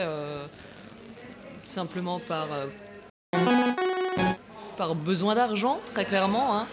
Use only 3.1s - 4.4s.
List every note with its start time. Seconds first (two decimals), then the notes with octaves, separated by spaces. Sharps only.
3.33 F3 F#4
3.47 B3 G#5
3.78 F#4
4.17 A1 F#3 G#5